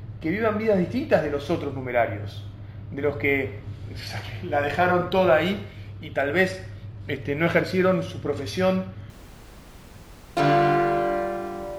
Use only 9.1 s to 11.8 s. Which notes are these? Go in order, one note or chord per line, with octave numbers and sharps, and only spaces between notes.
D3 G3 F4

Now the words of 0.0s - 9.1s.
que vivan vidas distintas de los otros numerarios, de los que la dejaron toda ahí y tal vez este, no ejercieron su profesión